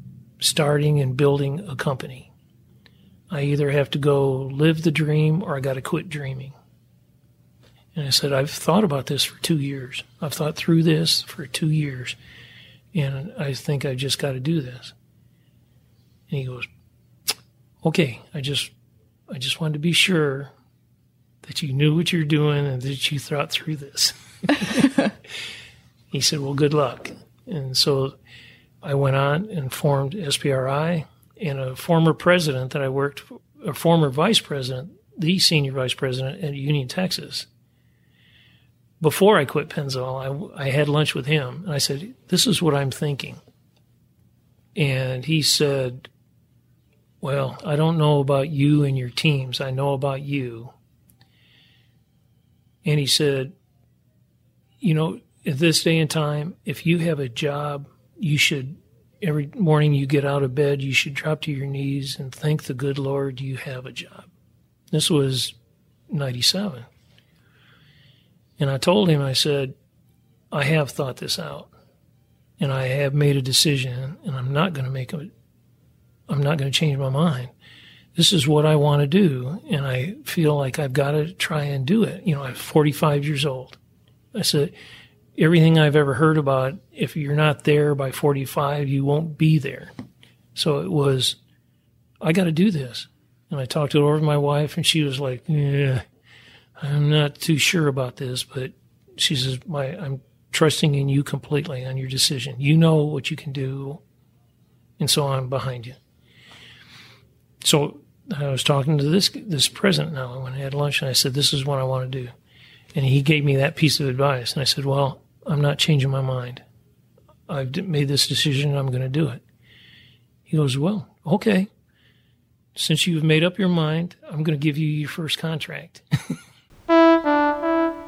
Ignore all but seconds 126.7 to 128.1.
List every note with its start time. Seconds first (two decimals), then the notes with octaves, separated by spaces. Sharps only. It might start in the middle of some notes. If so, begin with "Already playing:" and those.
126.89 E4
127.25 D4
127.62 E4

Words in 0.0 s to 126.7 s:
starting and building a company. I either have to go live the dream or I got to quit dreaming. And I said, I've thought about this for two years. I've thought through this for two years. And I think I just got to do this. And he goes, okay, I just, I just wanted to be sure that you knew what you're doing and that you thought through this. he said, well, good luck. And so I went on and formed SPRI and a former president that I worked, a former vice president, the senior vice president at Union, Texas, before I quit Pennzoil, I, I had lunch with him and I said, This is what I'm thinking. And he said, Well, I don't know about you and your teams. I know about you. And he said, You know, at this day and time, if you have a job, you should, every morning you get out of bed, you should drop to your knees and thank the good Lord you have a job. This was 97. And I told him, I said, I have thought this out and I have made a decision and I'm not going to make a, I'm not going to change my mind. This is what I want to do. And I feel like I've got to try and do it. You know, I'm 45 years old. I said, everything I've ever heard about, if you're not there by 45, you won't be there. So it was, I got to do this. And I talked it over with my wife and she was like, yeah, I'm not too sure about this, but she says, my, I'm trusting in you completely on your decision. You know what you can do. And so I'm behind you. So I was talking to this, this president now when I had lunch and I said, this is what I want to do. And he gave me that piece of advice. And I said, well, I'm not changing my mind. I've made this decision. And I'm going to do it. He goes, well, okay. Since you've made up your mind, I'm going to give you your first contract.